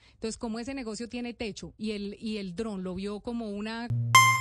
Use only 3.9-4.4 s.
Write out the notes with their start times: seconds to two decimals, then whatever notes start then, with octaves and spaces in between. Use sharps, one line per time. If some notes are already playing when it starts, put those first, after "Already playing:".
Already playing: A#2
4.15 C6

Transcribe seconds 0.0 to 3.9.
Entonces, como ese negocio tiene techo y el, y el dron lo vio como una